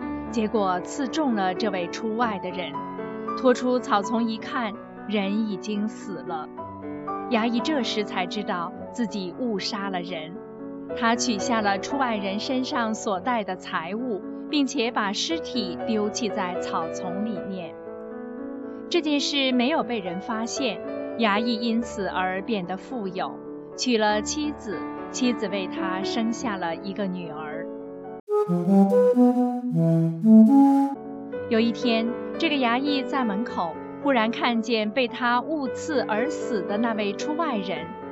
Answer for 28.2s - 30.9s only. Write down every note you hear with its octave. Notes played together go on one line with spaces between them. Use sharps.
G#4
F3
G3
B4
B3
B3
E3
A3
C#4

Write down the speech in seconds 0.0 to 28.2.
结果刺中了这位出外的人。拖出草丛一看，人已经死了。衙役这时才知道自己误杀了人。他取下了出外人身上所带的财物，并且把尸体丢弃在草丛里面。这件事没有被人发现，衙役因此而变得富有，娶了妻子，妻子为他生下了一个女儿。